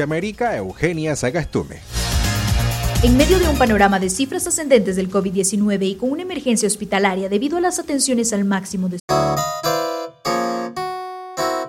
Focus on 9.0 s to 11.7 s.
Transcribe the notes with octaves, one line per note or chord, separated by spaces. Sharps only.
D2 F#3 E4 F#4 D#6
D#5 F5 B5
E4 B4 C5 D5 F5
F3 A#3 C#4 G#4 C#5
F#4
C4 E4 F#4 A#4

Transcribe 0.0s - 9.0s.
América, Eugenia Sagastume. En medio de un panorama de cifras ascendentes del COVID-19 y con una emergencia hospitalaria debido a las atenciones al máximo de